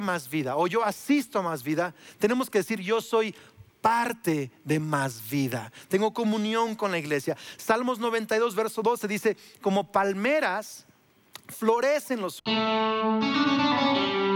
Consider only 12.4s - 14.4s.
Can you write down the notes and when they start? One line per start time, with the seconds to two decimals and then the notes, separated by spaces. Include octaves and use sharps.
12.48 A3
13.22 C#4
13.34 D4
13.47 C#4
13.59 D4
13.72 B3
13.77 C#4
13.96 G3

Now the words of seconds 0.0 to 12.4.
más vida o yo asisto a más vida, tenemos que decir, yo soy parte de más vida. Tengo comunión con la iglesia. Salmos 92, verso 12 dice, como palmeras florecen los